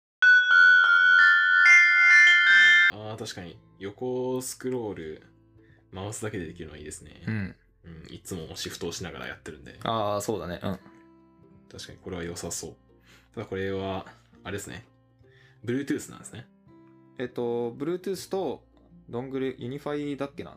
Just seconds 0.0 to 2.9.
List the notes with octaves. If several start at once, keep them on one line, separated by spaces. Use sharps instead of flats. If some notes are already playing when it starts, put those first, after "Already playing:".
F#6
F6
F6
A6
C7
A6
G7
G6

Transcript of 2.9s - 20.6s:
ああ、確かに。横スクロール、マウスだけでできるのはいいですね。ん。うん。いつもシフトをしながらやってるんで。ああ、そうだね。うん。確かにこれは良さそう。ただこれは、あれですね。Bluetooth なんですね。えっと、Bluetooth と、ドングル、 Unify だっけな？